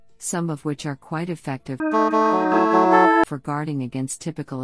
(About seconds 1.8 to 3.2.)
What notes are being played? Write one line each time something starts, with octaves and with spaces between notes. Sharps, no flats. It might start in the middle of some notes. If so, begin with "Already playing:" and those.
Already playing: D#4
A3
A3
F#3
A3 E4
F#3
A4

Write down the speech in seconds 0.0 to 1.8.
some of which are quite effective